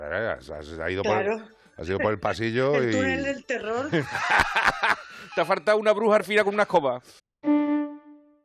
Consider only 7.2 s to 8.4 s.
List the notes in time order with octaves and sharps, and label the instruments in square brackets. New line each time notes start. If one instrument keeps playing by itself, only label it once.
[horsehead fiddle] D4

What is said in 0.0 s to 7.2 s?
ido por, Claro. Has ido por el pasillo El y... túnel del terror. Te ha faltado una bruja al final con una escoba.